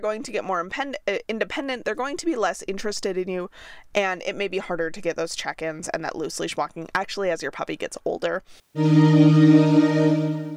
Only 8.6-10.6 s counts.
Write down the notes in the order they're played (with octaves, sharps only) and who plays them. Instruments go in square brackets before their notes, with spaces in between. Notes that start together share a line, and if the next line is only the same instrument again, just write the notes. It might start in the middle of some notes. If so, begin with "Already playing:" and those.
[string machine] D#3 D4 D#4 A#4 D#5